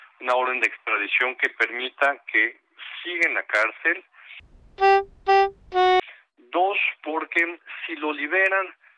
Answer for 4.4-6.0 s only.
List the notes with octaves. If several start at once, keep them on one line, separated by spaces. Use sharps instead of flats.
G4
G4
F#4